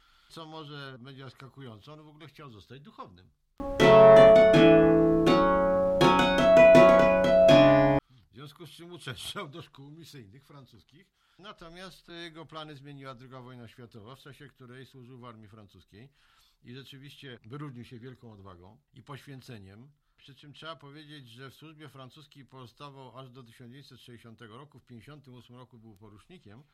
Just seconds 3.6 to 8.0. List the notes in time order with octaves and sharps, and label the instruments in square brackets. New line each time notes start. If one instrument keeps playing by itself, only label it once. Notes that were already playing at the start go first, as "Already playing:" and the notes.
Already playing: [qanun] C#4
C#3 F#3 A3 E5
D5
F#5
E3 A3 D4 G#5
F#3 C#4 F#5
F#3 C#4 G#5
F#5
E5
B4
F#3 C#4 B4
C#5
B4
E5
C#3 G#3 D4 G#5